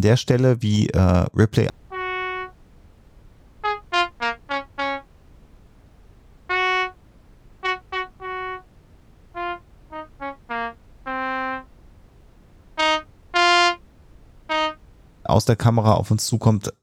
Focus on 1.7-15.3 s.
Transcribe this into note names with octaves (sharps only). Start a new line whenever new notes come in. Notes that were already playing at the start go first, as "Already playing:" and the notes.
F#4
G#4
F4
A#3
C#4
C#4
F#4
F#4
F#4
F#4
F4
D#4
C#4
A#3
C4
D#4
F4
D#4